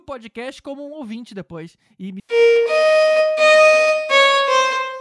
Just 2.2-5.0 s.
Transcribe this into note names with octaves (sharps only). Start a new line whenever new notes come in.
A#4
D#5
D#5
C#5
C5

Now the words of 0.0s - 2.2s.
podcast como um ouvinte depois. E me